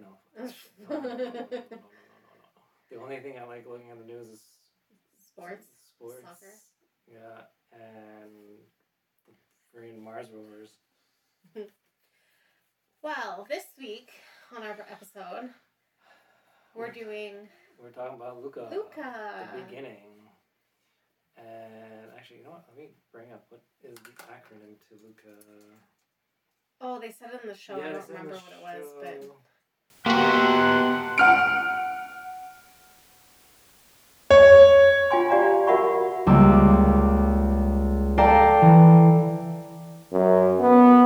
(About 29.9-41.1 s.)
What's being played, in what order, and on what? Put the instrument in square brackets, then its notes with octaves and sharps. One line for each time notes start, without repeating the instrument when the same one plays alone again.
[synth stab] A#3 F#4 [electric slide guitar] B3 G4 [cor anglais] F#5 [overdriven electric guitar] C6
[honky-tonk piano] F#5 F6 D7
[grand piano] C#5
[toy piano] F4 G5 G#5 C6
F4 G4 D5 F5 A#5
F#4 A#4 E5 F#5 B5 C#6
[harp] C#2 G3 A#3 D6 E6
A4 D5 F5 G5 A5 A#5
E3
[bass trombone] F#2
B3